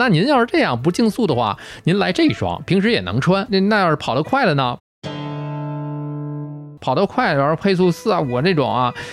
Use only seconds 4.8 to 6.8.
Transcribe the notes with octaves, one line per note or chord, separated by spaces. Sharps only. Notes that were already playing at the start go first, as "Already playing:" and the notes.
D2 D3 E3 C#4 D#5 A5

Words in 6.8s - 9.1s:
跑得快，然后配速四啊五那种啊，